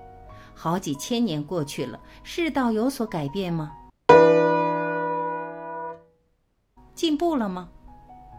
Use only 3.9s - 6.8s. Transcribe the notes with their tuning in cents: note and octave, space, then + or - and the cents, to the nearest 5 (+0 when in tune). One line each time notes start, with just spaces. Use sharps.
E3 +20 D4 +20 B4 -25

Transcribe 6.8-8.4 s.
进步了吗？